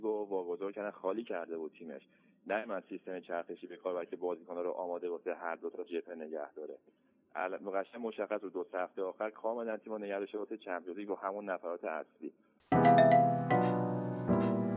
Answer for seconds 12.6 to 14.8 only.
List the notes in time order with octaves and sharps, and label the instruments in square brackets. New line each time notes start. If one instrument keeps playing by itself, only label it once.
[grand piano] C3 E3 G#3 B3 [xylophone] F#5
[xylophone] F5
E5
F5
[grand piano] B2 F#3 B3 D4 F4 [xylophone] F#5
[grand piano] A#2 G3 B3 E4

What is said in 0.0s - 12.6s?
و واگذار کردن خالی کرده بود تیمش. نه من سیستم چرخشی به کار که بازیکن‌ها رو آماده واسه هر دو تا جبهه نگه داره. قشنگ مشخص رو دو هفته آخر کاملا تیم نگه داشته واسه Champions League با همون نفرات اصلی.